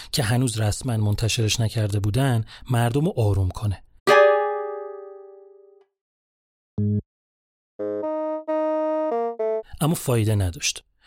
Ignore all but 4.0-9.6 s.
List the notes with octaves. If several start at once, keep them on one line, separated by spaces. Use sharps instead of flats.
G4 G#4 D5 G#5
G#2
G#2
D#4
D#4
A#3
A3